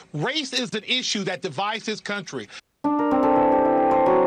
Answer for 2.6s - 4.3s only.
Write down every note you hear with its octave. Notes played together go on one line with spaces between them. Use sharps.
D4
A#4
C4
A4
E3
G4
E4
G#5
C5
F#3